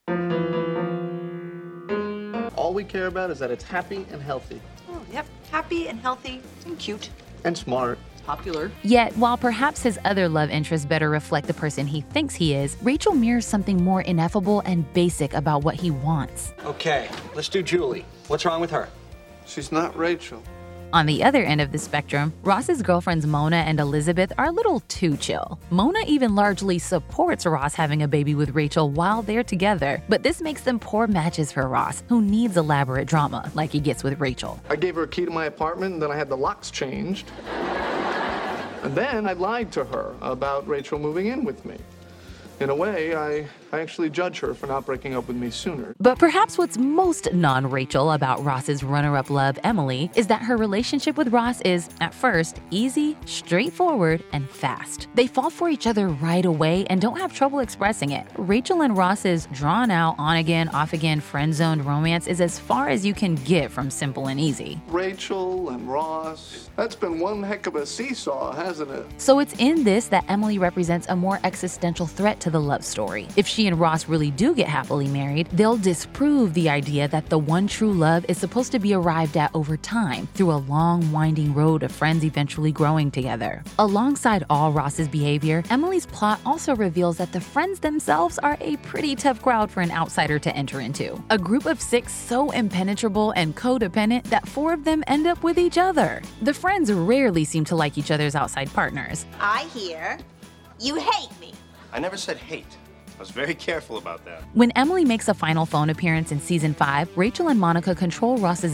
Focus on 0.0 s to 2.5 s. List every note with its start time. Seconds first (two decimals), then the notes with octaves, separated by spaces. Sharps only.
0.08 F3
0.30 E3
0.53 E3
0.76 F3
1.89 G#3
2.34 A#3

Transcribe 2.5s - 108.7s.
All we care about is that it's happy and healthy. Oh, yep. Happy and healthy and cute. And smart. Popular. Yet, while perhaps his other love interests better reflect the person he thinks he is, Rachel mirrors something more ineffable and basic about what he wants. Okay, let's do Julie. What's wrong with her? She's not Rachel. On the other end of the spectrum, Ross's girlfriends Mona and Elizabeth are a little too chill. Mona even largely supports Ross having a baby with Rachel while they're together, but this makes them poor matches for Ross, who needs elaborate drama like he gets with Rachel. I gave her a key to my apartment, and then I had the locks changed. And then I lied to her about Rachel moving in with me. In a way, I, I actually judge her for not breaking up with me sooner. But perhaps what's most non Rachel about Ross's runner up love, Emily, is that her relationship with Ross is, at first, easy, straightforward, and fast. They fall for each other right away and don't have trouble expressing it. Rachel and Ross's drawn out, on again, off again, friend zoned romance is as far as you can get from simple and easy. Rachel and Ross, that's been one heck of a seesaw, hasn't it? So it's in this that Emily represents a more existential threat to the love story. If she and Ross really do get happily married, they'll disprove the idea that the one true love is supposed to be arrived at over time through a long, winding road of friends eventually growing together. Alongside all Ross's behavior, Emily's plot also reveals that the friends themselves are a pretty tough crowd for an outsider to enter into. A group of six so impenetrable and codependent that four of them end up with each other. The friends rarely seem to like each other's outside partners. I hear you hate me. I never said hate. I was very careful about that. When Emily makes a final phone appearance in season 5, Rachel and Monica control Ross's